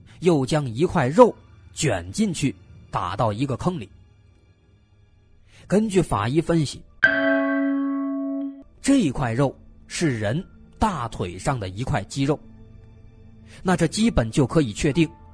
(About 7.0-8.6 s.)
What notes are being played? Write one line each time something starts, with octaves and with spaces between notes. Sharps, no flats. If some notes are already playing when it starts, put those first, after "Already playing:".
C#4 E5 G6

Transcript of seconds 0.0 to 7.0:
又将一块肉卷进去，打到一个坑里。根据法医分析，